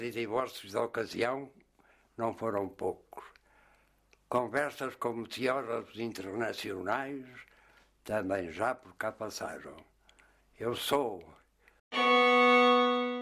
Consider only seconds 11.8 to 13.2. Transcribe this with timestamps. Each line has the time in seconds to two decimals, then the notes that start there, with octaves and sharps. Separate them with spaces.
11.92 B3 C#6